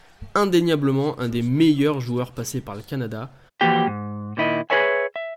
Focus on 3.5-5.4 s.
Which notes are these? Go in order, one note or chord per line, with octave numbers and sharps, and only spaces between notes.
E3 F3 A#3 F#4 G4 G5
G#2
A#2 D#3 E4 D#5
G#4 A#4 B4 C#5 E5 G#5
E5